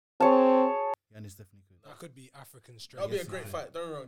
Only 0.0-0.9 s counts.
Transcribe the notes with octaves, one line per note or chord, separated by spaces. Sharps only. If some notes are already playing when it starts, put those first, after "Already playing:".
C4 G#4 C#5 A5